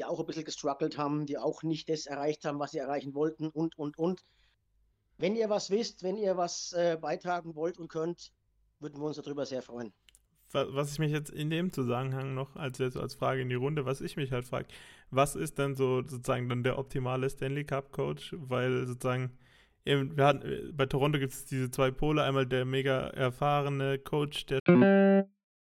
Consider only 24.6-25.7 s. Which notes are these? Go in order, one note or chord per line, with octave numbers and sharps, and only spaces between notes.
F3
B2
G3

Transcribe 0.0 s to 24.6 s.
auch ein bisschen gestruggelt haben, die auch nicht das erreicht haben, was sie erreichen wollten und, und, und. Wenn ihr was wisst, wenn ihr was äh, beitragen wollt und könnt, würden wir uns darüber sehr freuen was ich mich jetzt in dem Zusammenhang noch, als jetzt als Frage in die Runde, was ich mich halt frage, was ist denn so sozusagen dann der optimale Stanley Cup Coach? Weil sozusagen, wir hatten, bei Toronto gibt es diese zwei Pole, einmal der mega erfahrene Coach, der